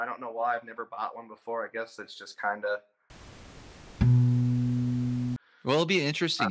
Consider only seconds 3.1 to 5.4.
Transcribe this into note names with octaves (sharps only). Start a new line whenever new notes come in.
B2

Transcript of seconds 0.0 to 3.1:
I don't know why I've never bought one before. I guess it's just kind of